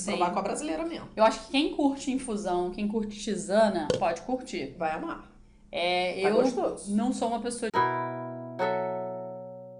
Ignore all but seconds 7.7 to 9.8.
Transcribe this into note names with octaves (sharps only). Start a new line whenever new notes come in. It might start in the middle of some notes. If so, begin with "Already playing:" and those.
B2 E4 A#4
F#3 F#4 A4 E5